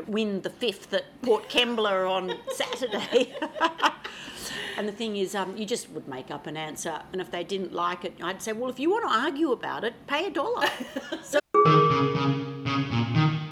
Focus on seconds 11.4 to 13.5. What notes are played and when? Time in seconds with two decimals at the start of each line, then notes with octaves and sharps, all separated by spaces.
11.54 G#4
11.66 D#3 A#4
11.90 C#3
12.15 C#3
12.66 C#3
12.91 A#2
13.15 D#3